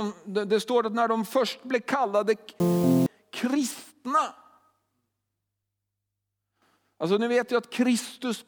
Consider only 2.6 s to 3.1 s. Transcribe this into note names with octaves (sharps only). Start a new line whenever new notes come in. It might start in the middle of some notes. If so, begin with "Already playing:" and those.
Already playing: F3 A3
C3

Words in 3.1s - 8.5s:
kristna, Alltså ni vet ju att Kristus